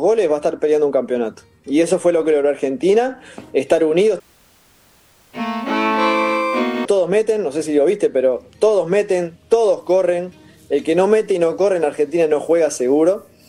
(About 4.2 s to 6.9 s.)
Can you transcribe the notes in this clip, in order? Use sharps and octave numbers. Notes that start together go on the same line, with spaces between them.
A3 A#3
A3 C#4 E4
E4 C5 D6
A#3 B3 D#4 F#4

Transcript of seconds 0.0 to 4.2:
goles va a estar peleando un campeonato. Y eso fue lo que logró Argentina. Estar unidos,